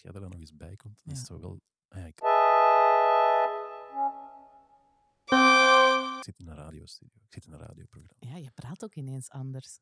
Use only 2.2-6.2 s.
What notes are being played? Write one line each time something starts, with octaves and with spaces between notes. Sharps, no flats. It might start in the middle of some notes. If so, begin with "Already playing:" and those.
G#4 B4 D#5 E5 A5
C#4
C4 C5 G5 D6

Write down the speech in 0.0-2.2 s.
jij er dan nog eens bij komt, dan is het zo wel, ah ja, ik